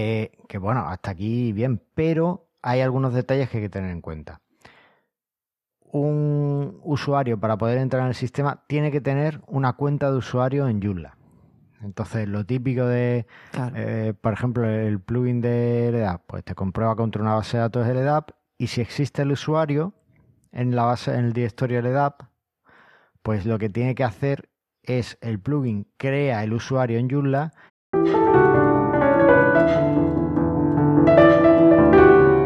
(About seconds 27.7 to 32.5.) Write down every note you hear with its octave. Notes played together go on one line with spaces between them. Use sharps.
E3 G4
E3 A4
G4
C#2 F#4
C#2 D4
C#2
C#2 D4
C#4
E3 C#5
B4
C#2
E2 E5
D3
E2
E2
E2
D3
D3
E2
E5
E3 D5
E3
E5
E3
D5
D2
G4
D2 F#4
C#3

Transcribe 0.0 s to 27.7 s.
que, bueno, hasta aquí bien, pero hay algunos detalles que hay que tener en cuenta. Un usuario para poder entrar en el sistema tiene que tener una cuenta de usuario en Joomla. Entonces, lo típico de, eh, por ejemplo, el plugin de LDAP, pues te comprueba contra una base de datos de LDAP y si existe el usuario en la base, en el directorio LDAP, pues lo que tiene que hacer es el plugin crea el usuario en Joomla